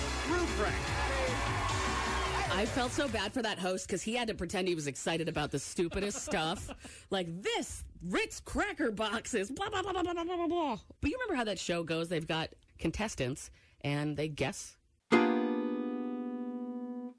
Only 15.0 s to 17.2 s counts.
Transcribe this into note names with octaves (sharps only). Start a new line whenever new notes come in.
A#3 B3 D4 F4 G4 G#4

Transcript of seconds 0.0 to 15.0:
Ruprecht. I felt so bad for that host because he had to pretend he was excited about the stupidest stuff. Like this Ritz cracker boxes, blah, blah, blah, blah, blah, blah, blah. But you remember how that show goes? They've got contestants and they guess